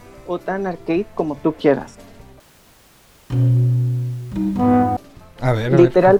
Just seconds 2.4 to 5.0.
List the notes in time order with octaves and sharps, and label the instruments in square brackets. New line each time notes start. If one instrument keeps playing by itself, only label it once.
[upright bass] B2 C#4
G3 D#4
[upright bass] F2 G#2 [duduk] B3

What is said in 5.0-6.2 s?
A ver, a ver, Literal.